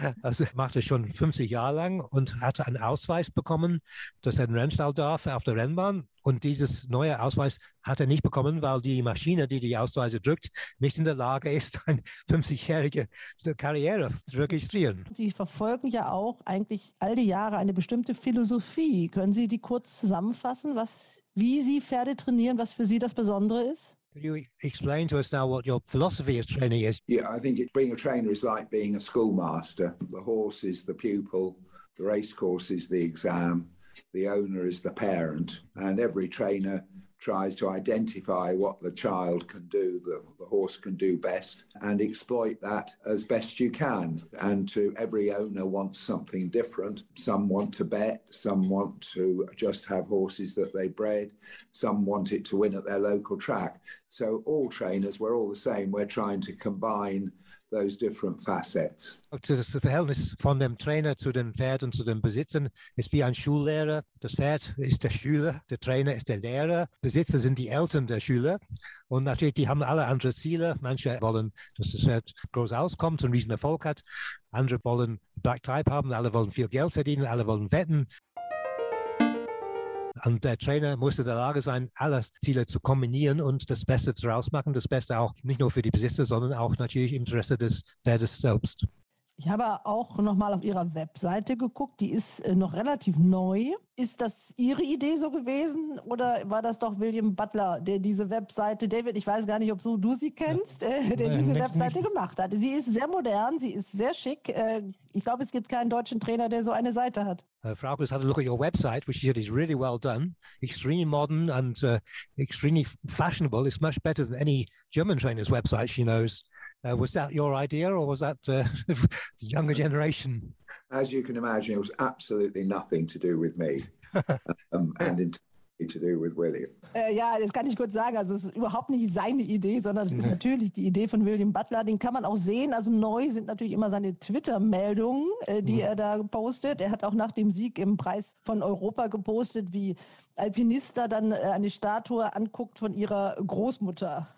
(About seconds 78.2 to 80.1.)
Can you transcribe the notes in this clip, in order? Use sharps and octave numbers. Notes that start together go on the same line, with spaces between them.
F5
D#5
C5
A#4
A4
A#4
A#3 D4 D5
A#4
A4
G4
A#4
A4
G4